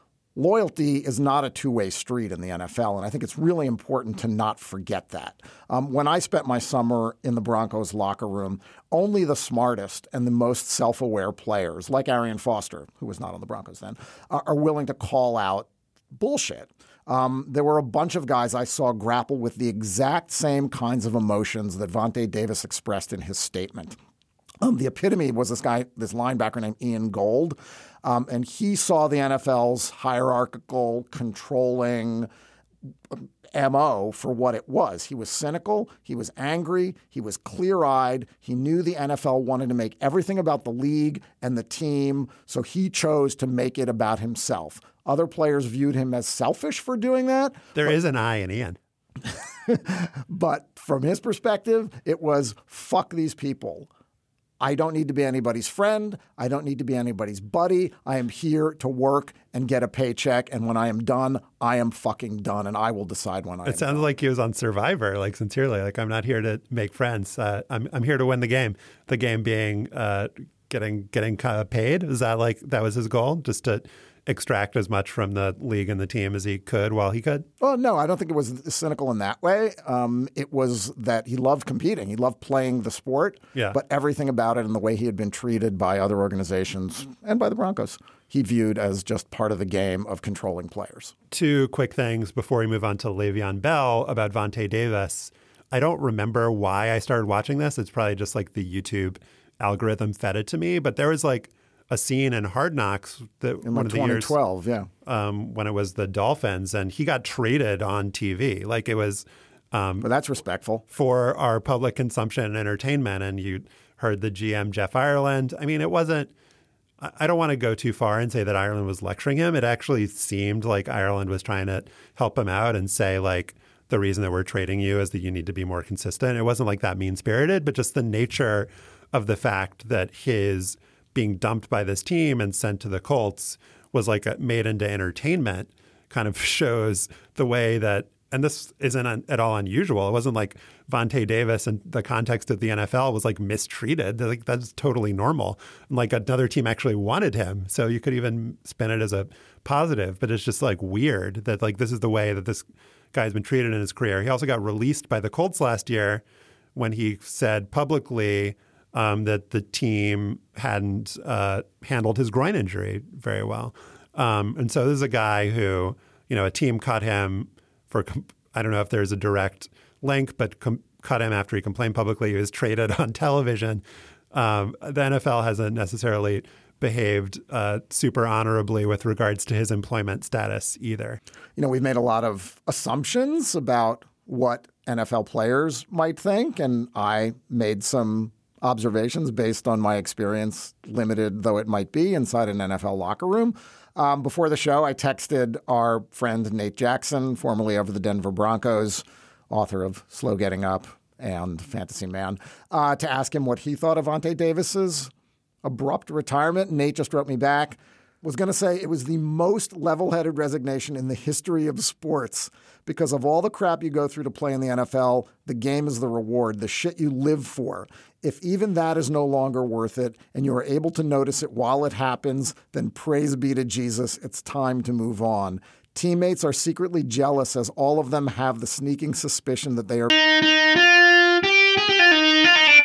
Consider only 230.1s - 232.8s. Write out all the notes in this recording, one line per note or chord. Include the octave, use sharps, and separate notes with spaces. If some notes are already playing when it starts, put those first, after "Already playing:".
Already playing: D#4
D#4
F4
G4
G#4
G4
F4
D#4
F4
D#4
D4